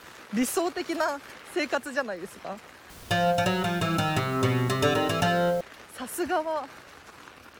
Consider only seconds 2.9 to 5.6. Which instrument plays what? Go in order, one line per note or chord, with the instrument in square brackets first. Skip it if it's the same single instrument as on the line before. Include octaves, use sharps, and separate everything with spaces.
[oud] F3
F3
F#3
F3
E3
D#3
C3
B2
C3
D3
D#3
E3
F3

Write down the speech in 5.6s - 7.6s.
さすがは